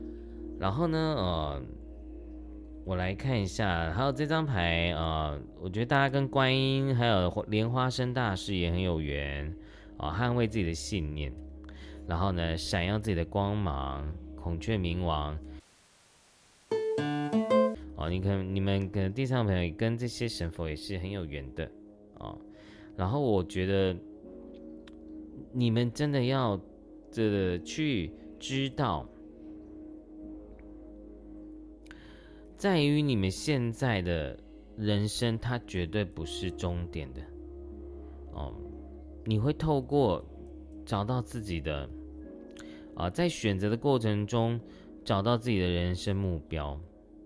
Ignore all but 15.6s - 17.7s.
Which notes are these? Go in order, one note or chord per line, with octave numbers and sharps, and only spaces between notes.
A4
D3
A3
C5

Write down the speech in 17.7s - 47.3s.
哦，你可你们跟地上朋友跟这些神佛也是很有缘的啊。然后我觉得你们真的要这个去知道，在于你们现在的人生，它绝对不是终点的哦。你会透过找到自己的啊，在选择的过程中找到自己的人生目标。